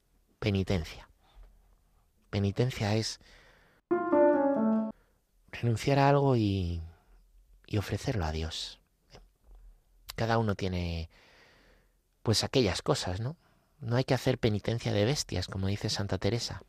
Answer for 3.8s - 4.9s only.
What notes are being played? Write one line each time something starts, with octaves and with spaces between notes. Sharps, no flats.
F4
D4
C#4
A3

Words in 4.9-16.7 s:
renunciar a algo y, y ofrecerlo a Dios. Cada uno tiene pues aquellas cosas, ¿no? No hay que hacer penitencia de bestias, como dice Santa Teresa.